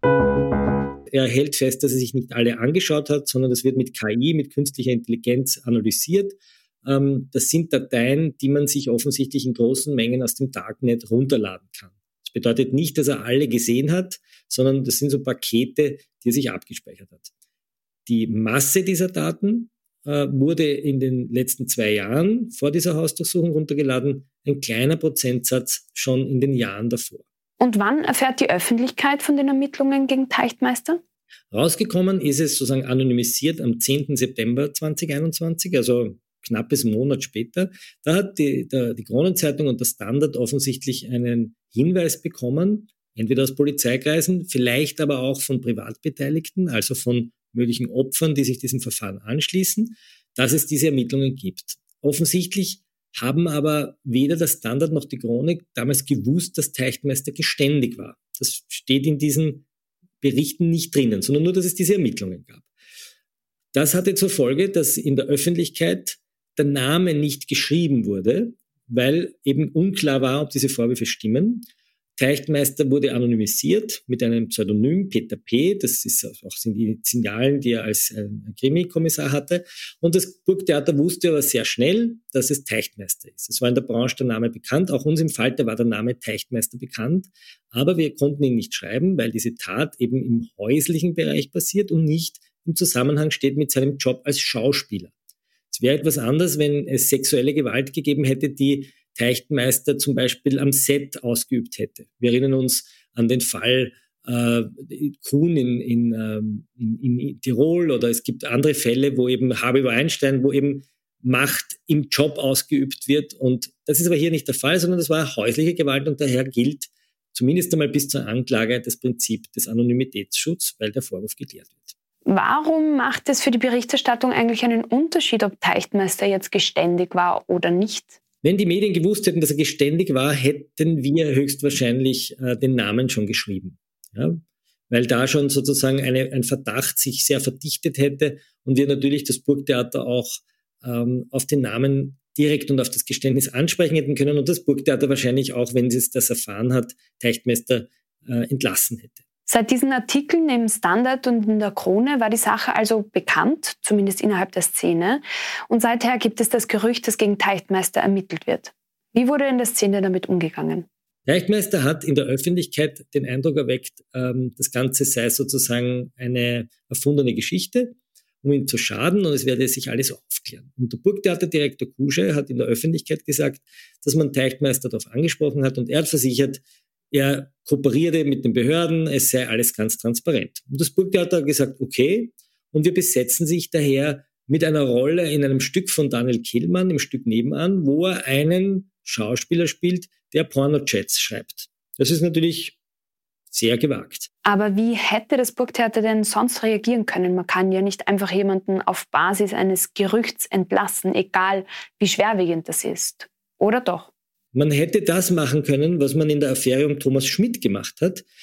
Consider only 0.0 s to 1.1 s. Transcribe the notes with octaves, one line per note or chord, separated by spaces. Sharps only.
C#3 B4
C#2
C#3
C#2
C#2